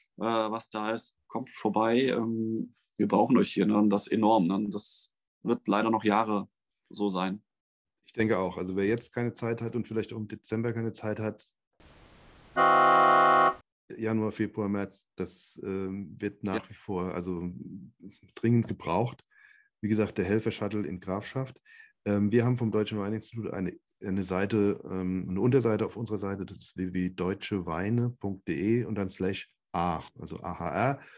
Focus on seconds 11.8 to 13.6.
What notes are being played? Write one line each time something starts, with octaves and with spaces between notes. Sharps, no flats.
E3 C4 F#4 D#5 F5 F#6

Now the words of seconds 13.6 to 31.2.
Januar, Februar, März, das ähm, wird nach ja. wie vor also dringend gebraucht. Wie gesagt, der Helfer-Shuttle in Grafschaft. Ähm, wir haben vom Deutschen Weininstitut eine, eine Seite, ähm, eine Unterseite auf unserer Seite, das ist www.deutscheweine.de und dann slash A, also AHR.